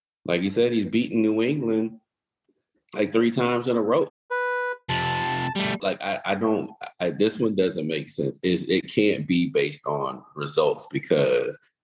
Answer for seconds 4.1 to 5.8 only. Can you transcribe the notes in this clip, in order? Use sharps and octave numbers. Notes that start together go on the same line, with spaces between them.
B4
F2 C3 A5
G3 A3